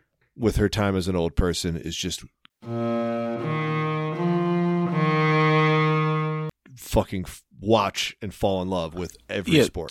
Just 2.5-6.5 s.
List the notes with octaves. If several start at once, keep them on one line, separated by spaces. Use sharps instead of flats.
A#2
D#3
F3
D#3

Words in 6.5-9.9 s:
fucking f- watch and fall in love with every Yeah, sport.